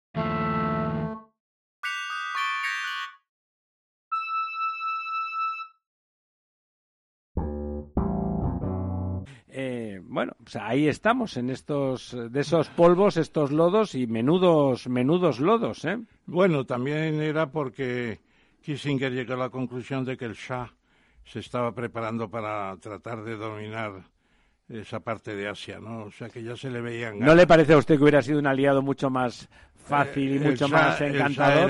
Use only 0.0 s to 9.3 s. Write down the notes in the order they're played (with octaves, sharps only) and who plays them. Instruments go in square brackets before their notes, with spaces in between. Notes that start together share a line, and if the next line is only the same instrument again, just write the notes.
[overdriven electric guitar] D#2 F3 [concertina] A3 [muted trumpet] E5
[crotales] D6 F#6 G6 B6 C#7 F7
D#6 F#6 G6
C#6 D6 A6 D7 G7
G6 G#6 A#6 B6 C#7 F7
F#6 F#7
[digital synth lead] E6
[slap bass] D2
A1 D2 G3
B1 F2 A#2
F#2 B2 D3